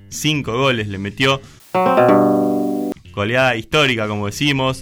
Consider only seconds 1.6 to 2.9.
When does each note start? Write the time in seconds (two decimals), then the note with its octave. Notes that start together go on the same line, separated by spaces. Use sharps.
1.75 F#3
1.86 C4
1.97 B2
2.09 G2